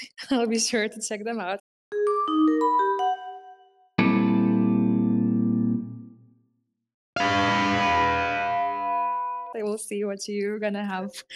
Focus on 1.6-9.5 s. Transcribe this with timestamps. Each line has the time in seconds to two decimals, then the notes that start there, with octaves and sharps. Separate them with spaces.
1.92 G#4
2.07 D6
2.28 D#4
2.48 A#4
2.61 B5
2.79 G4
2.99 F#5
3.99 A#2 G3 C4 E4 A4 B4
7.17 B4 F5